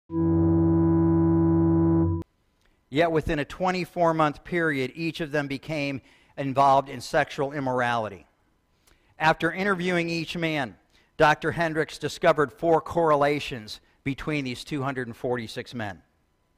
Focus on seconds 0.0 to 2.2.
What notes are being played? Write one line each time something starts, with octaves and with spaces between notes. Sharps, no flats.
F#2 E3 E4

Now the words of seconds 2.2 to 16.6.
Yet within a 24 month period, each of them became involved in sexual immorality. After interviewing each man, Dr. Hendricks discovered four correlations between these 246 men.